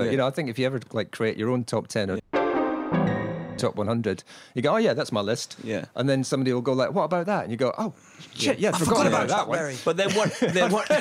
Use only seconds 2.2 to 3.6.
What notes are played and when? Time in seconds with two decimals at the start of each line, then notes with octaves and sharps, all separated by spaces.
2.33 D4 F4 G4 A4 C5 D6
2.54 C4 C#4 D#4
2.92 E3 F3 G3 B3 C5 C#5
3.06 A2 A#6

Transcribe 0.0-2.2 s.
Yeah. You know, I think if you ever like create your own top ten or Yeah.